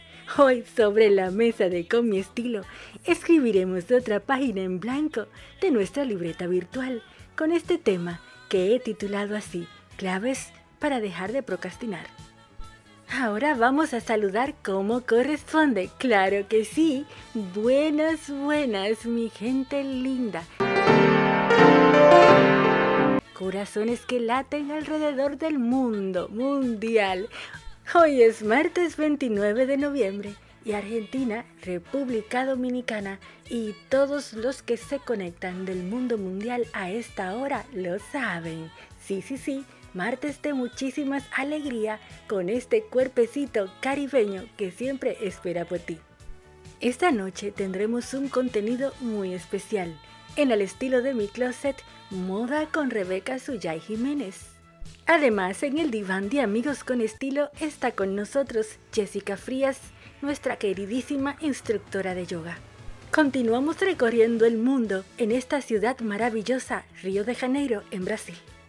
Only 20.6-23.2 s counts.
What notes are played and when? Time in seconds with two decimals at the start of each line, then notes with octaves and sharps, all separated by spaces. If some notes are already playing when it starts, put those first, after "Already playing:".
Already playing: C3 G3 A#3 G4
20.76 G4
20.87 C3 D#3 G3 A#3 A4
21.50 A#4
21.58 D3 F3 C4 A4
21.94 D5
22.11 F4
22.22 A4
22.28 C3 D#3 G3 C4 G4
22.64 A4
22.98 D3 G3 C4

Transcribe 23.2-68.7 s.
Corazones que laten alrededor del mundo mundial. Hoy es martes 29 de noviembre y Argentina, República Dominicana y todos los que se conectan del mundo mundial a esta hora lo saben. Sí, sí, sí martes de muchísimas alegría con este cuerpecito caribeño que siempre espera por ti. Esta noche tendremos un contenido muy especial, en el estilo de mi closet, moda con Rebeca Suyay Jiménez. Además, en el diván de amigos con estilo está con nosotros Jessica Frías, nuestra queridísima instructora de yoga. Continuamos recorriendo el mundo en esta ciudad maravillosa, Río de Janeiro, en Brasil.